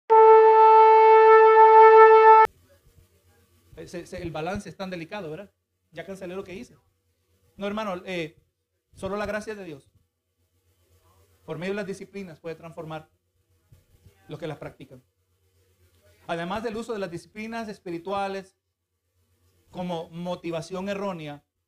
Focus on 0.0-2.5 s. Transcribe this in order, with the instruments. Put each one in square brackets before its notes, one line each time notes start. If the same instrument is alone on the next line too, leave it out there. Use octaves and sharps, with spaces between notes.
[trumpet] A4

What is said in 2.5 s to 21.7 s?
El balance es tan delicado, ¿verdad? Ya cancelé lo que hice. No, hermano, eh, solo la gracia de Dios por medio de las disciplinas puede transformar los que las practican. Además del uso de las disciplinas espirituales como motivación errónea,